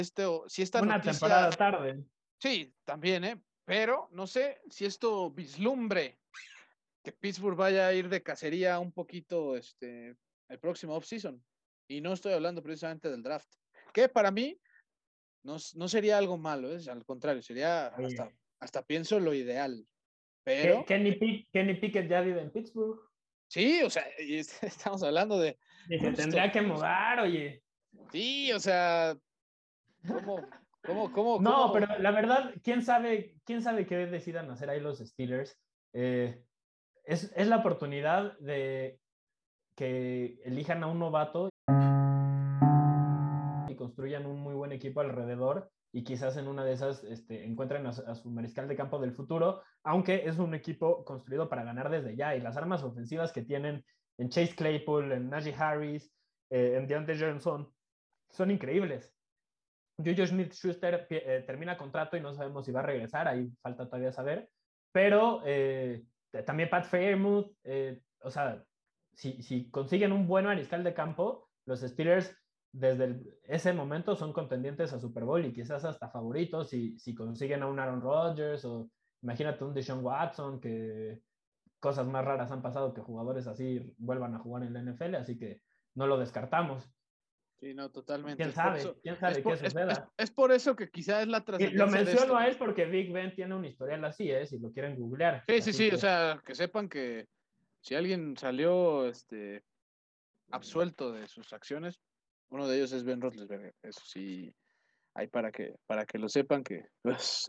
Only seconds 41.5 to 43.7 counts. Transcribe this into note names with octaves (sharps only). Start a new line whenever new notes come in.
C#3
D3